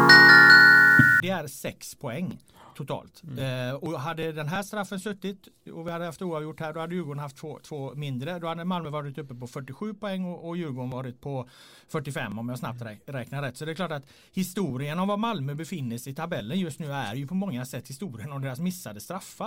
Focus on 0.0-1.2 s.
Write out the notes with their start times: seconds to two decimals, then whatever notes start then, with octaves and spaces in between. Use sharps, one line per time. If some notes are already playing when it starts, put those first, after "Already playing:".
Already playing: C#3 F3 A#3 F4
0.09 F#6 A#6
0.29 F6 A6
0.50 F#6